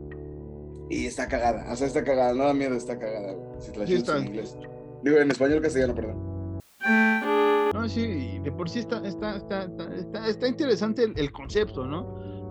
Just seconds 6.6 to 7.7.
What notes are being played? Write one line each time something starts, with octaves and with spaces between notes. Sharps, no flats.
A3 G5
D4 G#4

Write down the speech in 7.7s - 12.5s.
no, sí, y de por sí está, está, está, está, está, está interesante el, el concepto, ¿no?